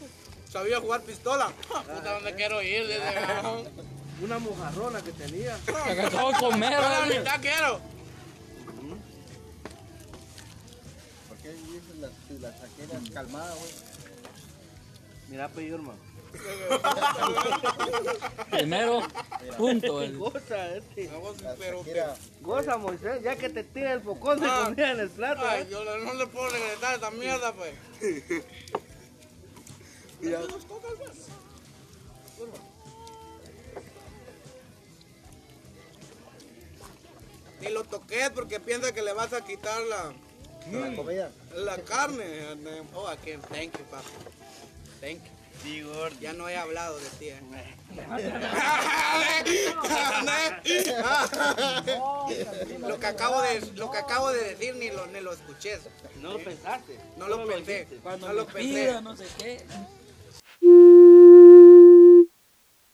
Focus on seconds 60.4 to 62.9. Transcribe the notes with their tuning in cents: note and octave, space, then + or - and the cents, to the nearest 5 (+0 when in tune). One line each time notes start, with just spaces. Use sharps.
F4 +5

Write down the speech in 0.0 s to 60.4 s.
Sabía jugar pistola. Puta, ¿dónde quiero ir? Una mojarrona que tenía. Se acabó de comer, la mitad quiero. ¿Por qué dices las, las saqueras calmadas, güey? Mira, pues, hermano. Primero, punto. el- Goza, este. Pero, Goza, Moisés, ya que te tira el pocón de Ah. comida en el plato. Ay, ¿eh? yo no le puedo regresar esa mierda, pues. Mira. Ni lo toques porque piensa que le vas a quitar la, La comida. la carne. Oh, aquí, thank you, papi. Thank you. Ya no he hablado de ti. eh. lo, que acabo de, lo que acabo de decir ni lo, ni lo escuché. No lo pensaste. No lo pensé. No lo pensé. No sé qué.